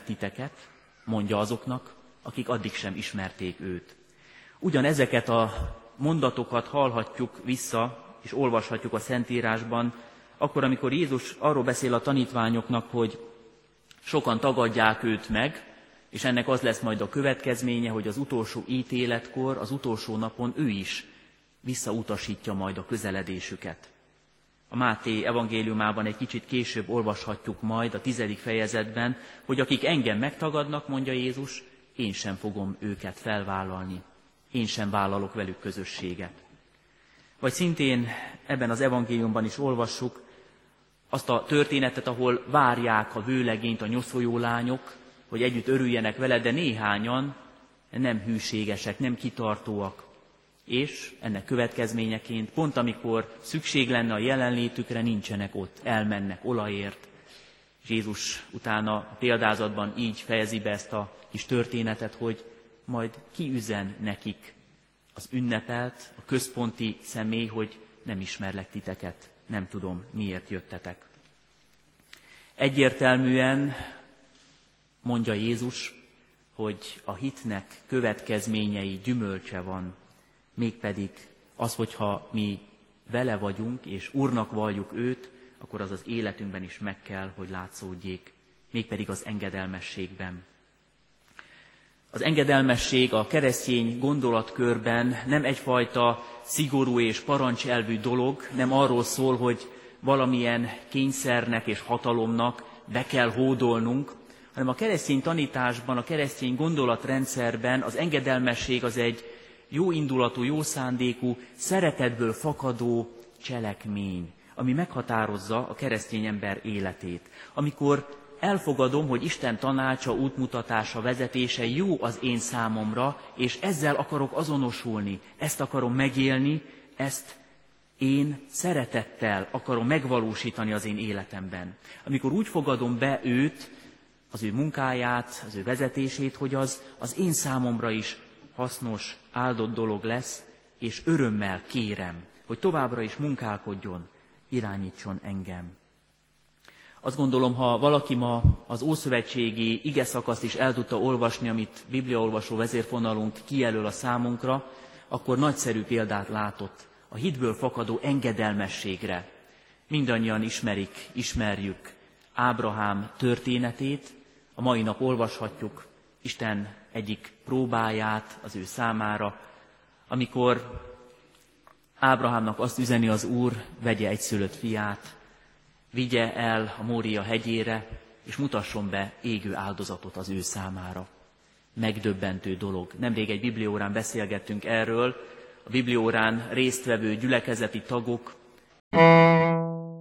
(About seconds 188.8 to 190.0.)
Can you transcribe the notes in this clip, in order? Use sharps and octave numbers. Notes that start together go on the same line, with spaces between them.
E3